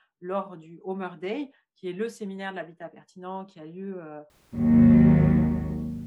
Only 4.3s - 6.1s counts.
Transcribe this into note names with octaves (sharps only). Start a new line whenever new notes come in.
G#1 D#2 F#3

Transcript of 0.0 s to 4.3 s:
lors du Homer Day, qui est le séminaire de l'habitat pertinent qui a lieu